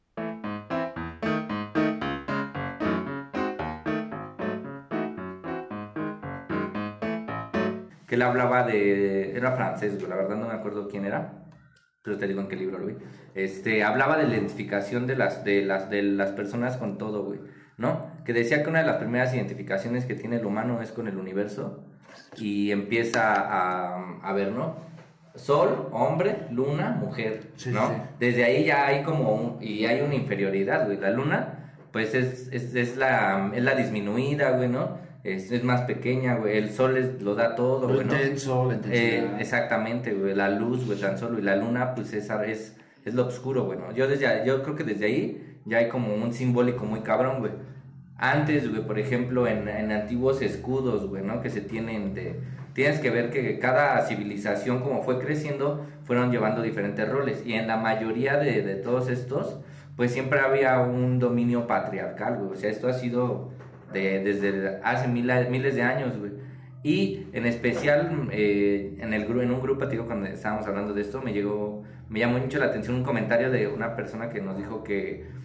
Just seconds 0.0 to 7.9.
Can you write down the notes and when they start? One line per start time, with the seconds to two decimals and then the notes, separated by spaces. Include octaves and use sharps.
0.17 E3 A3
0.44 G#2
0.70 E3 C4 E4
0.96 E2
1.22 D#3 A3
1.49 G#2
1.75 D#3 A3 D#4
2.01 C#2
2.28 C#3 G#3
2.55 F#1
2.80 F#2 E3 A3 D#4
3.06 C#3
3.34 G#3 C4 D#4 F#4
3.59 D#2
3.86 D#3 A3
4.12 G#1
4.39 G#2 F#3 A3
4.64 C#3
4.91 E3 A3 D#4 F#4
5.17 F#2
5.44 E3 C4 F#4
5.71 G#2
5.96 D#3 G#3
6.23 F#1
6.50 F#2 D#3 G#3
6.75 G#2
7.02 E3 A3
7.28 A1
7.54 G#2 F#3 A3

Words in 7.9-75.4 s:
que él hablaba de, era francés, la verdad no me acuerdo quién era, pero te digo en qué libro lo vi. Este, hablaba de la identificación de las, de las, de las personas con todo, güey, ¿no? Que decía que una de las primeras identificaciones que tiene el humano es con el universo y empieza a, a ver, ¿no? Sol, hombre, luna, mujer, ¿no? Desde ahí ya hay como un, y hay una inferioridad, güey. La luna pues es, es, es, la, es la disminuida, güey, ¿no? Es, es más pequeña, güey. El sol es, lo da todo, güey. ¿no? Intenso, la eh, exactamente, güey. La luz, güey, tan solo. Y la luna, pues es, es, es lo oscuro, güey, ¿no? Yo, desde, yo creo que desde ahí ya hay como un simbólico muy cabrón, güey. Antes, güey, por ejemplo, en, en antiguos escudos, güey, ¿no? Que se tienen de... Tienes que ver que cada civilización, como fue creciendo, fueron llevando diferentes roles. Y en la mayoría de, de todos estos, pues siempre había un dominio patriarcal, güey. O sea, esto ha sido de, desde hace miles, de años, güey. Y en especial eh, en, el, en un grupo, digo, cuando estábamos hablando de esto, me llegó, me llamó mucho la atención un comentario de una persona que nos dijo que